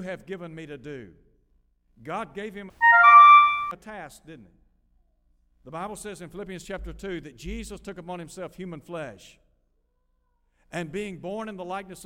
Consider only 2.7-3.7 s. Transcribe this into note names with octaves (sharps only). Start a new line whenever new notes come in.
A#5
F5
D6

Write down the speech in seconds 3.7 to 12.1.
a task, didn't he? The Bible says in Philippians chapter 2 that Jesus took upon himself human flesh. And being born in the likeness